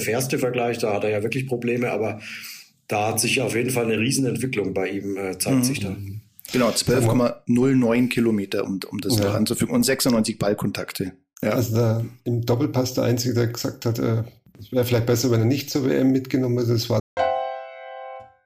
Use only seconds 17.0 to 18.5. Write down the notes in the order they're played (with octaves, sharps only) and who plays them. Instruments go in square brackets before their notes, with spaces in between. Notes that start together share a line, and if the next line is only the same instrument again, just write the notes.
[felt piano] C5 E5 F#5 G5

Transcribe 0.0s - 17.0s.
fairste Vergleich, da hat er ja wirklich Probleme, aber da hat sich auf jeden Fall eine Riesenentwicklung bei ihm, äh, zeigt mhm. sich da. Genau, 12,09 Kilometer, um, um das ja. anzufügen und 96 Ballkontakte. Ja. Also da, im Doppelpass der Einzige, der gesagt hat, äh, es wäre vielleicht besser, wenn er nicht zur WM mitgenommen wird. Das war